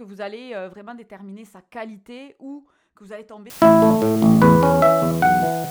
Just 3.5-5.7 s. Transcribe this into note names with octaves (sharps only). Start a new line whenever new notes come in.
A1 E4
A3
A2
A1
E2 B4
C#4
E3 E5
E2
B1 F#5
E3